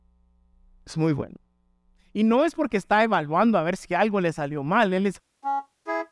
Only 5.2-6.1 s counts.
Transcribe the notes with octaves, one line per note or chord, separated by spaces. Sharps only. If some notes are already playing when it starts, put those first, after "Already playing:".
C#4
E4 G#4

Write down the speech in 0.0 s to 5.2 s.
es muy bueno. Y no es porque está evaluando a ver si algo le salió mal, él es